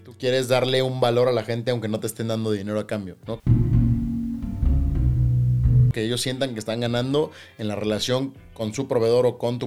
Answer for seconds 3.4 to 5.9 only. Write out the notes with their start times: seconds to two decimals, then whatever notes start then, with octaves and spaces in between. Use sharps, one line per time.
3.47 A#2 D#4
3.73 A#3 C#4
4.42 G2
4.62 C#2 C#3
4.95 B1
5.64 D2 B2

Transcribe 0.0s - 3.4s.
Tú quieres darle un valor a la gente aunque no te estén dando dinero a cambio, ¿no?